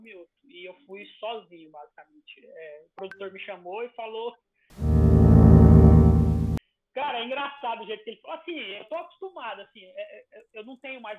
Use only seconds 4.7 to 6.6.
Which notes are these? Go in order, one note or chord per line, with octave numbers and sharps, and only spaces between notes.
A1 D#2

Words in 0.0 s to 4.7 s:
Mioto. E eu fui sozinho, basicamente. É, o produtor me chamou e falou.